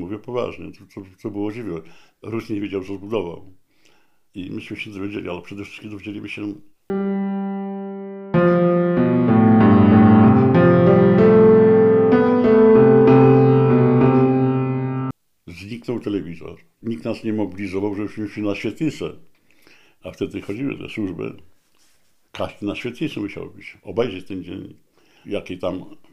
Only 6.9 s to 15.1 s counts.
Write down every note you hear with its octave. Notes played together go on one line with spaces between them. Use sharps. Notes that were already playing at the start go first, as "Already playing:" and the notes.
Already playing: G3
F3
B2
A2
G2
A2
C3
F3
G3
A3
B3
A3
C3
C3
B2
C3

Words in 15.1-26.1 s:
zniknął telewizor. Nikt nas nie mobilizował, żebyśmy szli na świetlicę. A wtedy chodziły te służby. Każdy na świetlicy musiał być. Obejrzeć ten dzień. Jaki tam